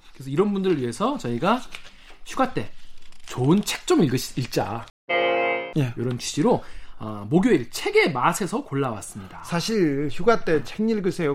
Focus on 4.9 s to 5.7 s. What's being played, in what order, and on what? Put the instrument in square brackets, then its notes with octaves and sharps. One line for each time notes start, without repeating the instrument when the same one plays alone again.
[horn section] A#2 C#3 F3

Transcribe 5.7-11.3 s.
예. 이런 취지로 어, 목요일 책의 맛에서 골라왔습니다. 사실 휴가 때 책 읽으세요.